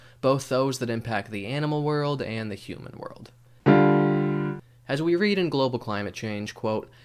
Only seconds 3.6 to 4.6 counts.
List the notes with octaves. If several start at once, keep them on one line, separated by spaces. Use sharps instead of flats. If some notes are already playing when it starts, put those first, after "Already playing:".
D3 G3 F4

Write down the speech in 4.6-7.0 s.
As we read in Global Climate Change, quote,